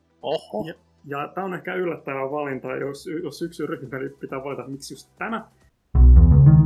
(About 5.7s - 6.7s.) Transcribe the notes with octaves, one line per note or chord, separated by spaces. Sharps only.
B1
E2
C#2
D#3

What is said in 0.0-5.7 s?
Oho. Ja, ja tämä on ehkä yllättävä valinta, jos, jos yksi rytmipeli pitää valita, miksi just tämä.